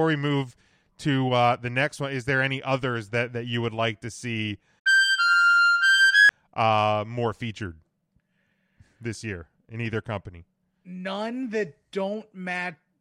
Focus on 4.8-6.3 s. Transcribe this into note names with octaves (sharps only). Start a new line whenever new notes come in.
G6
F6
G6
G#6